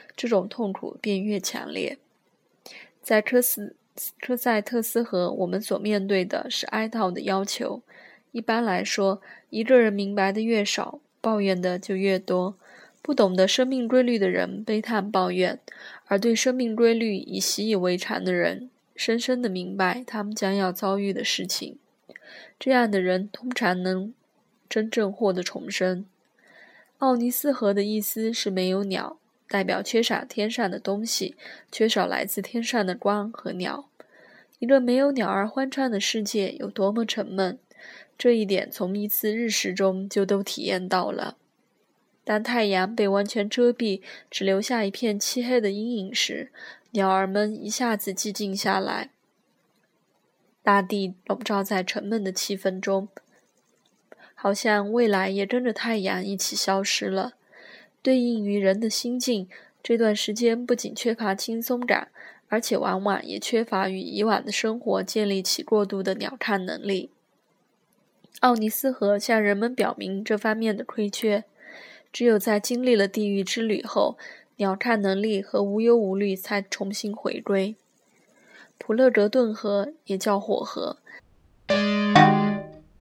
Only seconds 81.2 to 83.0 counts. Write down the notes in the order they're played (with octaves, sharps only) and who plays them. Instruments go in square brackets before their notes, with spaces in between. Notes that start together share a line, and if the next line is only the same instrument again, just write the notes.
[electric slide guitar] G#3 [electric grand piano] D5
[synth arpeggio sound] D#3 G3 [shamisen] D#4 F#4 G4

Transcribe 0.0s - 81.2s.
这种痛苦便越强烈。在科斯科塞特斯河，我们所面对的是哀悼的要求。一般来说，一个人明白的越少，抱怨的就越多。不懂得生命规律的人悲叹抱怨，而对生命规律已习以为常的人，深深的明白他们将要遭遇的事情。这样的人通常能真正获得重生。奥尼斯河的意思是没有鸟。代表缺少天上的东西，缺少来自天上的光和鸟。一个没有鸟儿欢唱的世界有多么沉闷，这一点从一次日食中就都体验到了。当太阳被完全遮蔽，只留下一片漆黑的阴影时，鸟儿们一下子寂静下来。大地笼罩在沉闷的气氛中，好像未来也跟着太阳一起消失了。对应于人的心境，这段时间不仅缺乏轻松感，而且往往也缺乏与以往的生活建立起过度的鸟瞰能力。奥尼斯河向人们表明这方面的亏缺，只有在经历了地狱之旅后，鸟瞰能力和无忧无虑才重新回归。普勒格顿河也叫火河，